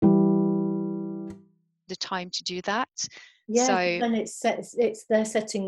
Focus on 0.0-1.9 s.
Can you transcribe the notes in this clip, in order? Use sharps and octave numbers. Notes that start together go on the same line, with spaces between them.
E3 G3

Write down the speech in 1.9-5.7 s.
the time to do that yeah so, and it's set, it's they're setting